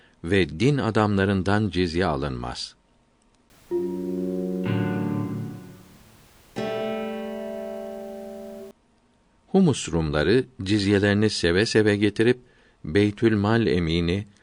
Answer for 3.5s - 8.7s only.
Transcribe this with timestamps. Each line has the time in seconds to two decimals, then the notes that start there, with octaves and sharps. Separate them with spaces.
3.71 F#2 F4
4.66 A1 A2 D3
6.56 G3 A3